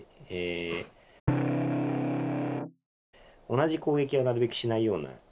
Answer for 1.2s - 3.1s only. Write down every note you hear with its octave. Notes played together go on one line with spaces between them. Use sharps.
C3 E3 D4